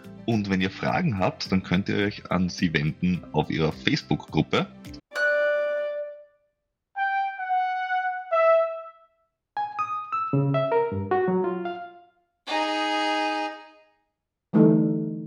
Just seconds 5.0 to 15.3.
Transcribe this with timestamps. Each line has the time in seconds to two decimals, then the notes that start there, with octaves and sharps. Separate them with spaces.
5.15 D5 F#6
6.96 G5
7.40 F#5
8.30 E5
9.57 G#5
9.79 D#6
10.12 E6
10.33 C#3
10.54 E5
10.72 A#4
10.92 G2
11.11 F#4
11.28 F#3
11.44 F4
11.65 F5
12.47 D#4 G#4
14.53 D3 E3 G3 A3 D#4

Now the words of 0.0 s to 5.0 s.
und wenn ihr Fragen habt, dann könnt ihr euch an sie wenden auf ihrer Facebook-Gruppe